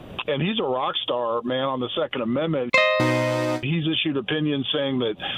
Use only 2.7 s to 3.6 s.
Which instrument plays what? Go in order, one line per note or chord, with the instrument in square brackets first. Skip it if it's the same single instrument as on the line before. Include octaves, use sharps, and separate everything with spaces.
[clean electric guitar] C5 D#5
[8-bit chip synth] B2 D#4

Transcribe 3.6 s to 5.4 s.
He's issued opinions saying that